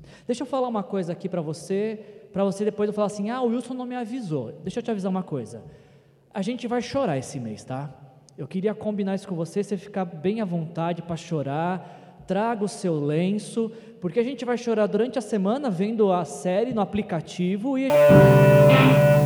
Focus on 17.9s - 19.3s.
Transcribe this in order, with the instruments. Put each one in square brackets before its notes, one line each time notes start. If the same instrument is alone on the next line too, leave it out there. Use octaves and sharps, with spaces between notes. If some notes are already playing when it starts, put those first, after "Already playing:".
Already playing: [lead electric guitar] D3
[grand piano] D2 C3 G3
[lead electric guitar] C4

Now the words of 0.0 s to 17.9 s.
Deixa eu falar uma coisa aqui para você, para você depois eu falar assim: ah, o Wilson não me avisou. Deixa eu te avisar uma coisa. A gente vai chorar esse mês, tá? Eu queria combinar isso com você, você ficar bem à vontade para chorar. Traga o seu lenço, porque a gente vai chorar durante a semana vendo a série no aplicativo e a